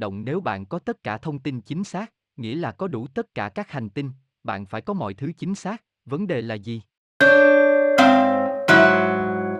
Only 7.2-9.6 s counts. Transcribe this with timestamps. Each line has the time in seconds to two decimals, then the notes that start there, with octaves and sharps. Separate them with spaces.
7.21 D4 C#5 G6
7.98 G#2 C4 F5
8.68 G#2 F#3 E4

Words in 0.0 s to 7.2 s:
động nếu bạn có tất cả thông tin chính xác, nghĩa là có đủ tất cả các hành tinh, bạn phải có mọi thứ chính xác, vấn đề là gì?